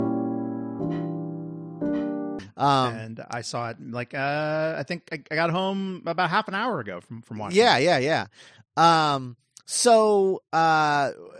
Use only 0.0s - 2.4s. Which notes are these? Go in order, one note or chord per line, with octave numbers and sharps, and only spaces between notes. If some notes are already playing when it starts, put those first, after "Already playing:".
Already playing: A#2 G3 C#4 E4
E3 G3 D4 F4
G3 A#3 D4 G4